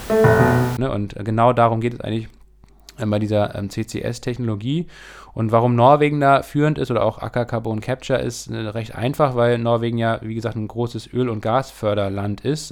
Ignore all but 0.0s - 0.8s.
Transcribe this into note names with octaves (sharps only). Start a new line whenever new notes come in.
A3
F1
B2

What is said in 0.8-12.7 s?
Ne? Und genau darum geht es eigentlich äh, bei dieser ähm, CCS-Technologie. Und warum Norwegen da führend ist oder auch Acker Carbon Capture ist äh, recht einfach, weil Norwegen ja, wie gesagt, ein großes Öl- und Gasförderland ist.